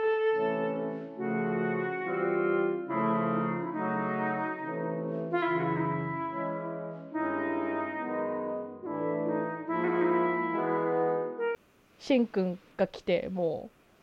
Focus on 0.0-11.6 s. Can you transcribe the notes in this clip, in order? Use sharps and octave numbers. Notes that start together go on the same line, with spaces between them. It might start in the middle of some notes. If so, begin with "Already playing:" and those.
Already playing: A4
C3 E3 A3 C#4
C#3 F3 A3 F#4
E3 G3 C4 F4
C#3 F3 A3 E4
F4
D#4
E4
C#3 F#3 A3 D#4
C3 E3 A3 C#4
F4
F#2 C#3 E3 E4
F#4
E4
D#4
E4
E3 G#3 C#4
G2 D#3 G#3 C#4 D#4 E4
F#2 D#3 G#3 B3
A2 E3 A3 D4 E4 F#4
F4
D#4
G#2 F3 A#3 E4
F#4
E4
D#4
E4
E3 G#3 B3 D#4 F#4
A#4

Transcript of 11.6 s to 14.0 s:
シンくんが来て、も